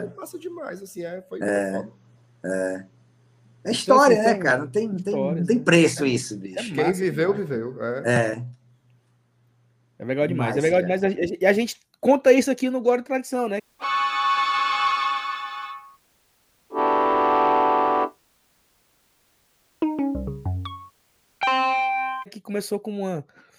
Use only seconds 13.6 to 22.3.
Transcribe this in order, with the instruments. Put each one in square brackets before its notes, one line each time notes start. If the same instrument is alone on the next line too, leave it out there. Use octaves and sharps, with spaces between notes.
[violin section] G#5 C#6 D#6 E6 F#6 A6
[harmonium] B3 D4 E4 F#4 G4 A4
[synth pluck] D#4
C#4
C2
C#3
F#2
C#6
[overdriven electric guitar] G5 C6